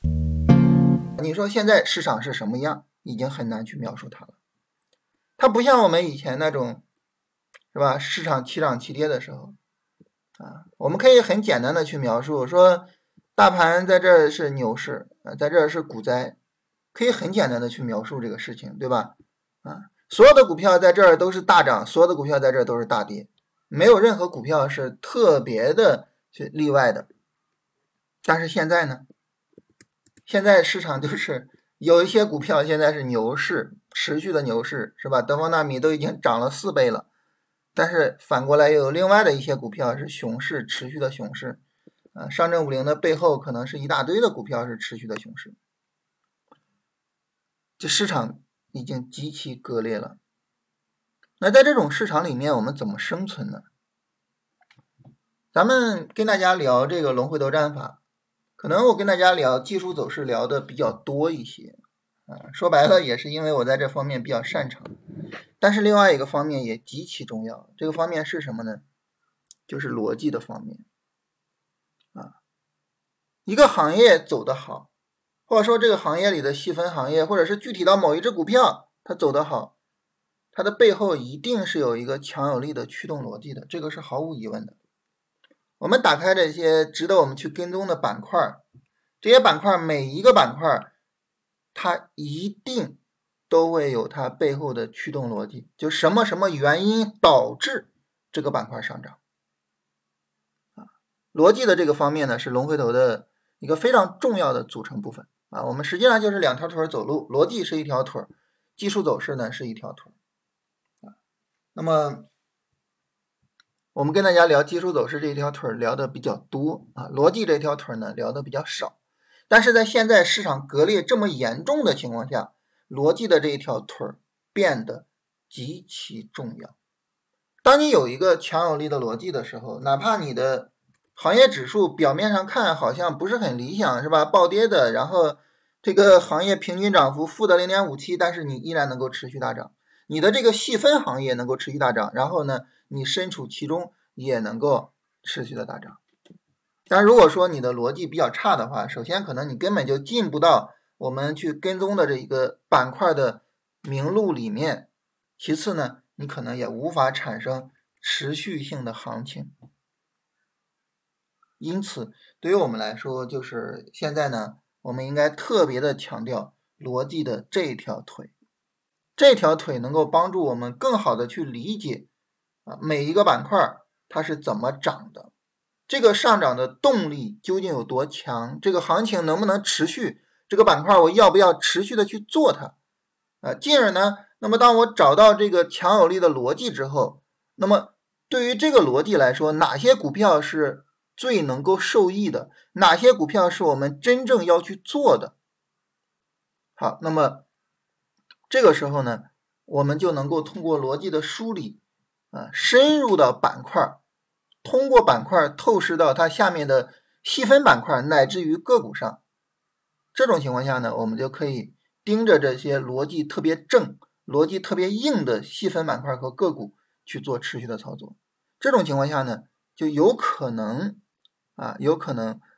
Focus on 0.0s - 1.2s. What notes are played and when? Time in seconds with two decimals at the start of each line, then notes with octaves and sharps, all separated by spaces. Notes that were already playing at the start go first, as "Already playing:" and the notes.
0.04 D#2
0.49 C#3 F3 A#3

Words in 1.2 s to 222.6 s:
你说现在市场是什么样，已经很难去描述它了。它不像我们以前那种，是吧？市场齐涨齐跌的时候啊，我们可以很简单的去描述说。大盘在这是牛市啊，在这是股灾，可以很简单的去描述这个事情，对吧？啊，所有的股票在这儿都是大涨，所有的股票在这儿都是大跌，没有任何股票是特别的去例外的。但是现在呢，现在市场就是有一些股票现在是牛市，持续的牛市，是吧？德方纳米都已经涨了四倍了，但是反过来又有另外的一些股票是熊市，持续的熊市。啊，上证五零的背后可能是一大堆的股票是持续的熊市，这市场已经极其割裂了。那在这种市场里面，我们怎么生存呢？咱们跟大家聊这个龙回头战法，可能我跟大家聊技术走势聊的比较多一些，啊，说白了也是因为我在这方面比较擅长。但是另外一个方面也极其重要，这个方面是什么呢？就是逻辑的方面。啊，一个行业走得好，或者说这个行业里的细分行业，或者是具体到某一只股票它走得好，它的背后一定是有一个强有力的驱动逻辑的，这个是毫无疑问的。我们打开这些值得我们去跟踪的板块，这些板块每一个板块，它一定都会有它背后的驱动逻辑，就什么什么原因导致这个板块上涨。啊逻辑的这个方面呢，是龙回头的一个非常重要的组成部分啊。我们实际上就是两条腿走路，逻辑是一条腿，技术走势呢是一条腿啊。那么我们跟大家聊技术走势这条腿聊的比较多啊，逻辑这条腿呢聊的比较少。但是在现在市场割裂这么严重的情况下，逻辑的这一条腿变得极其重要。当你有一个强有力的逻辑的时候，哪怕你的行业指数表面上看好像不是很理想，是吧？暴跌的，然后这个行业平均涨幅负的零点五七，但是你依然能够持续大涨。你的这个细分行业能够持续大涨，然后呢，你身处其中也能够持续的大涨。但如果说你的逻辑比较差的话，首先可能你根本就进不到我们去跟踪的这一个板块的名录里面。其次呢，你可能也无法产生持续性的行情。因此，对于我们来说，就是现在呢，我们应该特别的强调逻辑的这条腿，这条腿能够帮助我们更好的去理解每一个板块它是怎么涨的，这个上涨的动力究竟有多强，这个行情能不能持续，这个板块我要不要持续的去做它啊？进而呢，那么当我找到这个强有力的逻辑之后，那么对于这个逻辑来说，哪些股票是最能够受益的？哪些股票是我们真正要去做的？好，那么这个时候呢，我们就能够通过逻辑的梳理，啊，深入到板块，通过板块透视到它下面的细分板块，乃至于个股上。这种情况下呢，我们就可以盯着这些逻辑特别正、逻辑特别硬的细分板块和个股。去做持续的操作，这种情况下呢，就有可能啊，有可能